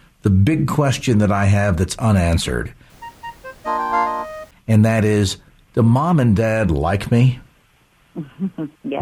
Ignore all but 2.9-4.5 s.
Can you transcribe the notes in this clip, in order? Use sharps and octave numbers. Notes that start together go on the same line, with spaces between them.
A#5
A#5
C5
A#3 D4 F4 D#5
G5
F5
D#5